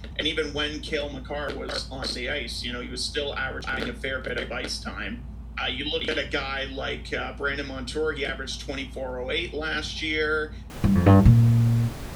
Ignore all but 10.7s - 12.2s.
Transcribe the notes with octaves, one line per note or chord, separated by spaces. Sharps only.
G2
F2
G2
A#2